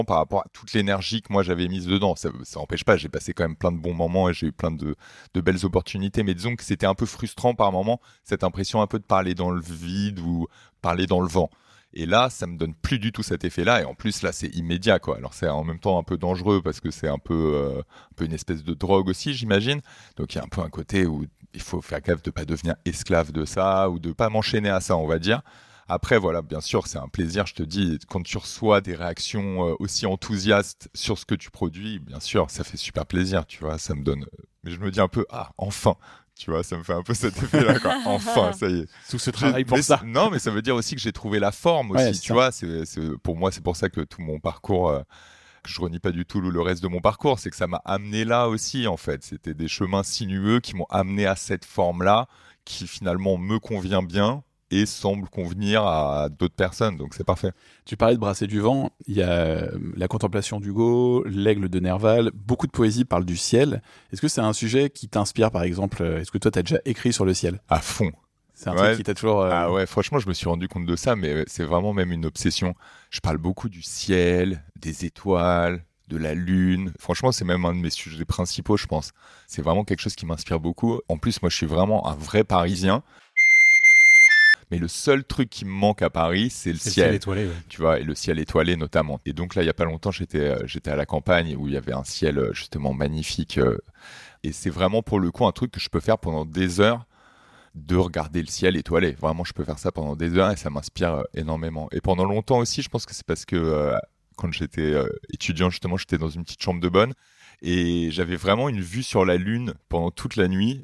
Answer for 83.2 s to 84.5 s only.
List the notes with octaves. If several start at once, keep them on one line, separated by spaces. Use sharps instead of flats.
C7
C7
A6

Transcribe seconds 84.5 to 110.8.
mais le seul truc qui me manque à Paris, c'est le ciel. ciel étoilé. ouais. tu vois, et le ciel étoilé notamment. Et donc là, il y a pas longtemps, j'étais euh, j'étais à la campagne où il y avait un ciel euh, justement magnifique. euh, et c'est vraiment pour le coup un truc que je peux faire pendant des heures de regarder le ciel étoilé. Vraiment, je peux faire ça pendant des heures et ça m'inspire énormément. Et pendant longtemps aussi, je pense que c'est parce que euh, quand j'étais euh, étudiant, justement, j'étais dans une petite chambre de bonne et j'avais vraiment une vue sur la lune pendant toute la nuit.